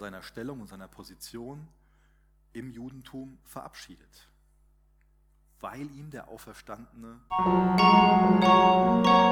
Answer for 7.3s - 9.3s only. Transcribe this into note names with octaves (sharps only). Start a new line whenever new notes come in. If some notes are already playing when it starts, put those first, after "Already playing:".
Already playing: F#5 A#5 C#6
F#3
F3
G#3 F#5 A#5 C#6
G#3
F#3
F3
F#3 C#5 F#5 A#5 C#6
F#3
A#3
C4 C#5 F#5 A#5 C#6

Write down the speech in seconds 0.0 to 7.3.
seiner Stellung und seiner Position im Judentum verabschiedet, weil ihm der Auferstandene